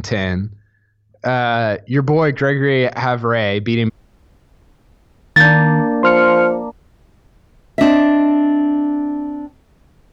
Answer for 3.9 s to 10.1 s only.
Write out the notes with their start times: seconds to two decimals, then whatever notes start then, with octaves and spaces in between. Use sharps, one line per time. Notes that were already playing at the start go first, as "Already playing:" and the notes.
5.36 D#3 A#3 D4 G6 A6
6.03 F3 C6 F6 C#7
7.78 C4 D4 D#5 E5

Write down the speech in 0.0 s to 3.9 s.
ten. Uh, your boy Gregory Havret beat him